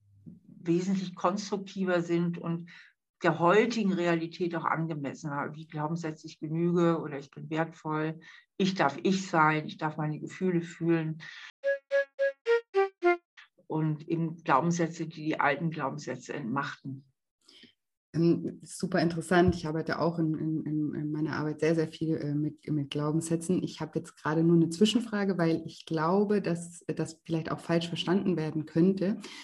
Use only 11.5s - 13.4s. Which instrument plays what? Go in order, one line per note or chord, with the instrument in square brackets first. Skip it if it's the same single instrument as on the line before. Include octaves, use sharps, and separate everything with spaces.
[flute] C#5
C#5
C#5
A#4
G4
F4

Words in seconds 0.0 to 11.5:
wesentlich konstruktiver sind und der heutigen Realität auch angemessen, wie Glaubenssätze ich genüge oder ich bin wertvoll, ich darf ich sein, ich darf meine Gefühle fühlen